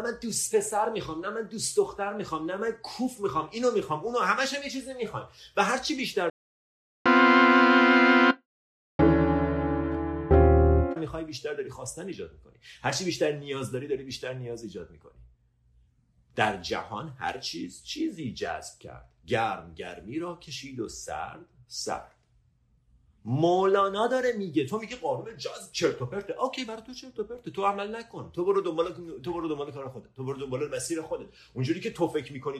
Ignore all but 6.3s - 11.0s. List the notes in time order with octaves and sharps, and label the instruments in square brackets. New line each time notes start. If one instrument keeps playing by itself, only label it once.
[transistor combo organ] B3 C4 F4
[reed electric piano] D#2 [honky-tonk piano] D3 E3 [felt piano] C#4
[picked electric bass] D#1 D#2 [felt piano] C4 C#4 F4 [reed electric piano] G4